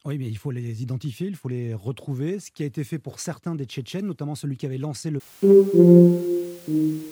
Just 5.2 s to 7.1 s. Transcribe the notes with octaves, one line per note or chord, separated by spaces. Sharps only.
G3
F3
D#3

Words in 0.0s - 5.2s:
Oui, mais il faut les identifier, il faut les retrouver. Ce qui a été fait pour certains des Tchétchènes, notamment celui qui avait lancé le